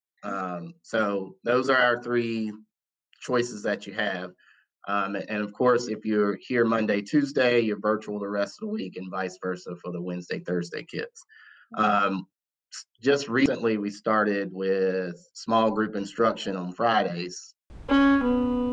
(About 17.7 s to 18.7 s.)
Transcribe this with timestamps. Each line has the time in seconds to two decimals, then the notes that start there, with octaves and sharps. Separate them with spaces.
17.89 C#4
18.23 B3